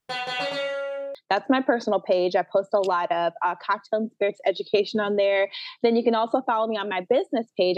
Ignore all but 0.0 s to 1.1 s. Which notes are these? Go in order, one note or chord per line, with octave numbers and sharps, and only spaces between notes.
B3
B3
C#4
C#4